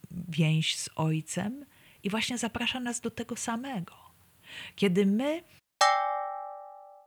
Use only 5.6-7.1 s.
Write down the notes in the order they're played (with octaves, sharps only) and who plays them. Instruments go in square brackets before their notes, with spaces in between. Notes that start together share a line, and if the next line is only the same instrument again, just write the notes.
[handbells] D5 G5 G#5 D6 E6 A#6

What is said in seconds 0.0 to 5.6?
więź z Ojcem i właśnie zaprasza nas do tego samego. Kiedy my